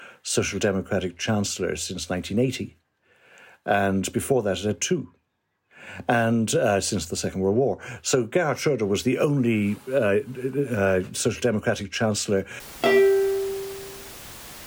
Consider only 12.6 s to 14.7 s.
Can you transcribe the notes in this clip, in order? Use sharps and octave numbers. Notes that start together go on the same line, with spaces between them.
G4 E5